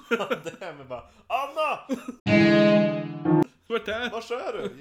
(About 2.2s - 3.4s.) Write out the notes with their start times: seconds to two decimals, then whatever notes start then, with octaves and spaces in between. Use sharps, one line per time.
2.26 D3 E3 G#3
3.25 D#3 F3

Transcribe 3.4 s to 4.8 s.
Vart är Vart är du?